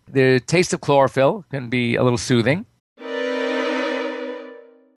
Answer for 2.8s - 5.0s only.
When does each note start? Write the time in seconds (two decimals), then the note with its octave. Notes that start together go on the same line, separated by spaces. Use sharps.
3.01 C4 D#4 A#4 B4 C#5 D5